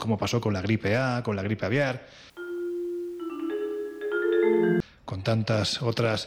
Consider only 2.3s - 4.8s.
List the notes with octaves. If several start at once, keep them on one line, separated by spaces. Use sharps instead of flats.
F4
E4
D4
E4
G#4
G#4
F4
A4
G#4
A3
F3
E3